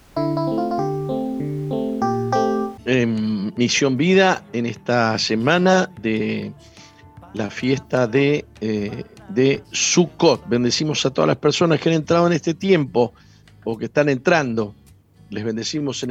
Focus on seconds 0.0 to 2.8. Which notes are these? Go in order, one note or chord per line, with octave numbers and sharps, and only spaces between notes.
D3 E4
E4
A3 C4
F4
F4
D3 G4
A3 C4
D3
A3 C4
A#2 G4
A3 C4 G4